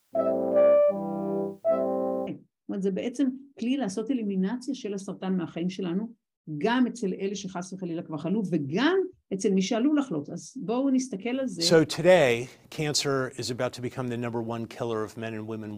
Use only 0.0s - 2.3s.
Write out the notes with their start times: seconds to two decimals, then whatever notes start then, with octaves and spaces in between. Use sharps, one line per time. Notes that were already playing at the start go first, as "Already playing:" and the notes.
0.15 A2 G3 C4 E5
0.52 D5
0.90 G2 E3 G3
1.65 A2 G3 C4 E5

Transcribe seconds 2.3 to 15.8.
זאת אומרת, זה בעצם כלי לעשות אלימינציה של הסרטן מהחיים שלנו, גם אצל אלה שחס וחלילה כבר חלו, וגם אצל מי שעלול לחלות. אז בואו נסתכל על זה. So today, cancer is about to become the number one killer of men and women